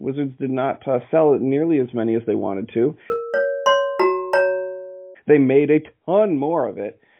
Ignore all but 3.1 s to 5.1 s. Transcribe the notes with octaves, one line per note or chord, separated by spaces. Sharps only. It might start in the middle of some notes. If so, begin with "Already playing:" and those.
Already playing: A#4
C#5
C#5 C6
F#4 A#5
C#5 A#5